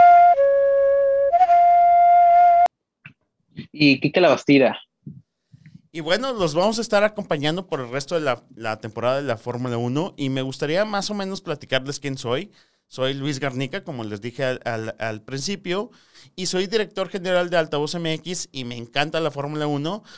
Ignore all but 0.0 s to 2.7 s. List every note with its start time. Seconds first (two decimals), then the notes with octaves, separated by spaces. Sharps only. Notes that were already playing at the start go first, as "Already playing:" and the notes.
Already playing: F5
0.36 C#5
1.32 F5
1.39 F#5
1.47 F5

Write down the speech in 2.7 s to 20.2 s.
Y Kike La Bastida. Y bueno, los vamos a estar acompañando por el resto de la, temporada de la Fórmula 1 y me gustaría más o menos platicarles quién soy. Soy Luis Garnica, como les dije al, principio, y soy director general de Altavoz MX y me encanta la Fórmula 1,